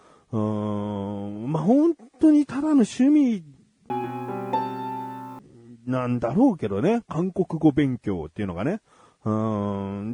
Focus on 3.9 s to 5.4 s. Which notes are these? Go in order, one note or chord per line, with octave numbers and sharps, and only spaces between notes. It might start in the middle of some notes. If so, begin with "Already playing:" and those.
Already playing: B2 C4 G#5
B2
G3
C4 A5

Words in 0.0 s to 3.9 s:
うーん。まあ、本当にただの趣味